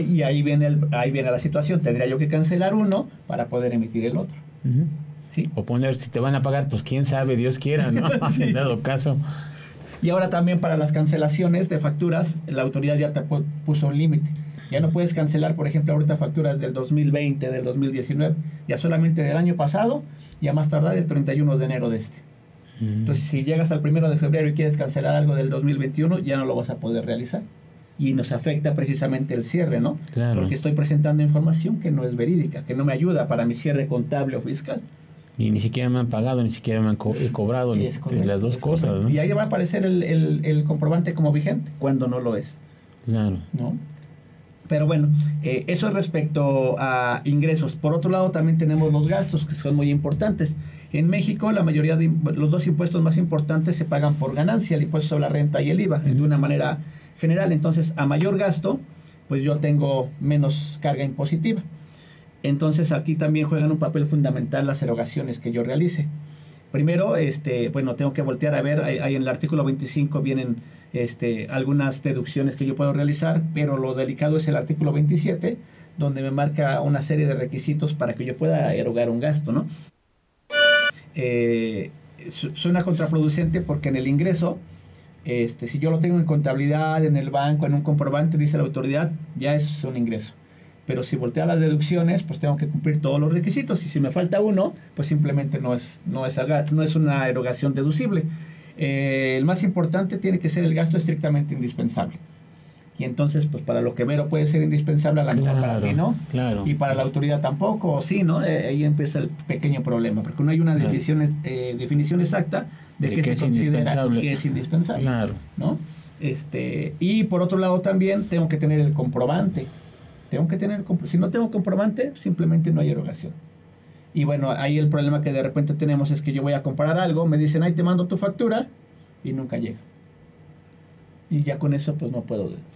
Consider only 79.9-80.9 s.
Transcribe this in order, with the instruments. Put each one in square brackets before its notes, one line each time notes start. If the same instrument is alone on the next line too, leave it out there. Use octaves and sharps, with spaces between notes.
[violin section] D5 [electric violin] F#6